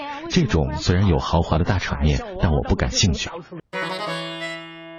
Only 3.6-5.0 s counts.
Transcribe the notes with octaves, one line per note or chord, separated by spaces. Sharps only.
F#3 B4
E3
F#3
G#3
E3 C#5
E5